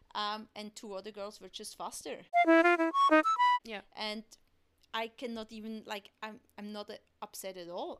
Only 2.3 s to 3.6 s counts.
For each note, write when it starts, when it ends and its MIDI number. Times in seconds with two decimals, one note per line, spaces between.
2.34 2.44 77
2.46 2.61 64
2.63 2.74 65
2.78 2.92 64
2.93 3.07 85
3.10 3.20 63
3.24 3.37 88
3.38 3.55 83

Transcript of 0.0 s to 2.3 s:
um, and two other girls were just faster.